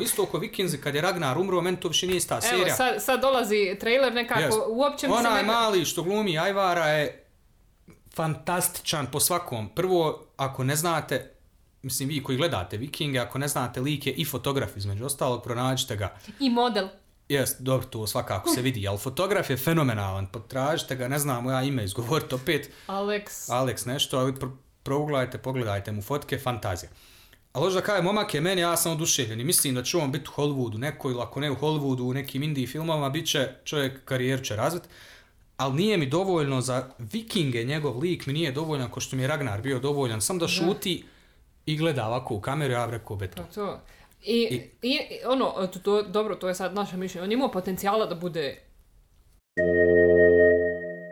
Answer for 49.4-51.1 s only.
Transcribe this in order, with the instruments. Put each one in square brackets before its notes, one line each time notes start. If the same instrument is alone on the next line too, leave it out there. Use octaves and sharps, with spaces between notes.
[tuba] F2 [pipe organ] D#5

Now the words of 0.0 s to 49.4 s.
Isto oko Vikingzi, kad je Ragnar umro, meni to više nije ista Evo, serija. sad, sad dolazi trailer nekako, Jest. uopće mi se Onaj ne... mali što glumi Ajvara je fantastičan po svakom. Prvo, ako ne znate, mislim vi koji gledate Vikinge, ako ne znate lik je i fotograf između ostalog, pronađite ga. I model. Jest, dobro, to svakako se vidi, ali fotograf je fenomenalan, potražite ga, ne znam ja ime izgovoriti opet, Alex. Alex nešto, ali pro, prouglajte, pogledajte mu fotke, fantazija. Ali hoću da kažem, momak je meni, ja sam oduševljen i mislim da će on biti u Hollywoodu, neko ili ako ne u Hollywoodu, u nekim indie filmovima, bit će čovjek karijeru će razvit, ali nije mi dovoljno za vikinge, njegov lik mi nije dovoljan, ko što mi je Ragnar bio dovoljan, sam da šuti i gleda ovako u kameru, ja rekao Pa beton. to. I, i, i ono, to, to, dobro, to je sad naše mišljenje. On je imao potencijala da bude